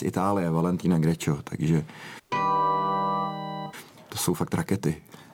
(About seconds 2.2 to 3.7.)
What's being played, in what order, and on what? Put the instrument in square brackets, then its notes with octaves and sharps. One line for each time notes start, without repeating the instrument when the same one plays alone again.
[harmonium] G2 G4 [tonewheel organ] D#3 G3 B5 [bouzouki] B4